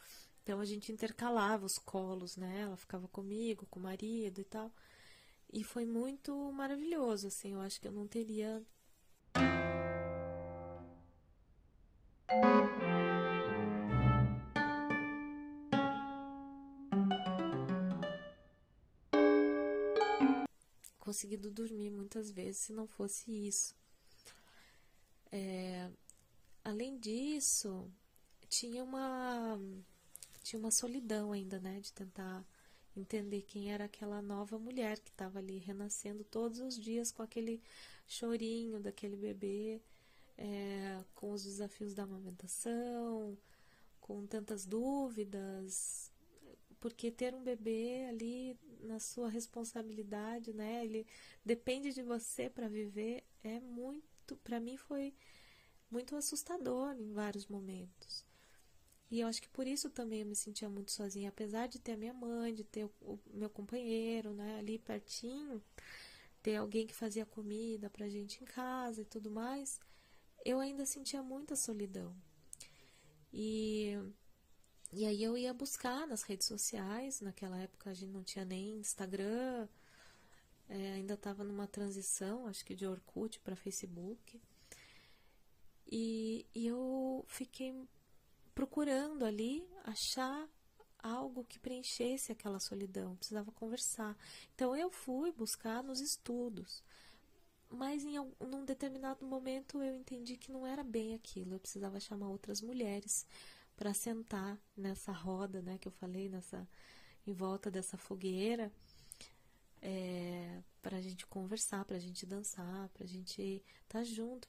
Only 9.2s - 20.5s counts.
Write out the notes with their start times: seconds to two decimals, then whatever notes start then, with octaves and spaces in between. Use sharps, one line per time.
9.35 F2 E3 B3 C4
12.29 A3 C5 F#5
12.43 G#3 B3 C#5
12.79 F3 C4 G4 A4
13.45 G#2
13.89 C2 B2 D3 A4
14.56 D4
14.90 D5
15.72 C#4
16.92 G3
17.11 F#5
17.26 F#3
17.39 E4
17.52 C3
17.69 F#3
17.91 E2
18.03 D5
19.13 D4 G#4 D5
19.96 A4 G#5
20.20 C4 C#4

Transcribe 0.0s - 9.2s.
então a gente intercalava os colos, né? Ela ficava comigo, com o marido e tal. E foi muito maravilhoso, assim. Eu acho que eu não teria